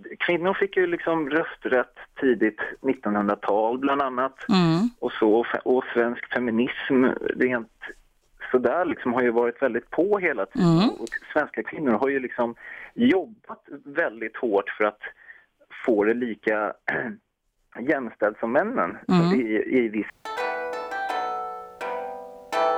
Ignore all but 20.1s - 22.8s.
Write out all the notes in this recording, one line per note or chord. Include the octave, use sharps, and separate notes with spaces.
A4
E3 G3 B3 B4
A4
G4
B2 F#3 B3 A4
C3 G3 B3
C3 E3 G3 A4